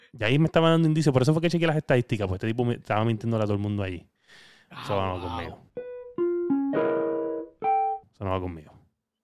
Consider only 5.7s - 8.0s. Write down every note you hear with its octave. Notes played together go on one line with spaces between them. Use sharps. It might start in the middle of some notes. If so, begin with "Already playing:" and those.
B4
F4
C#4
E4 G#4 A#4 B4 C#5 D#5
A4 G5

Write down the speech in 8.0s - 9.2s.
Eso no va conmigo.